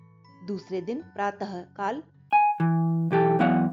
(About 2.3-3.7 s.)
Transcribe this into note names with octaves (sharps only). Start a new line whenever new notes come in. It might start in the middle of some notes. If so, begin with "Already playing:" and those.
G#5
E3
B1 E3 G4 A4
E2 F#3 B3 E4 F5 F#5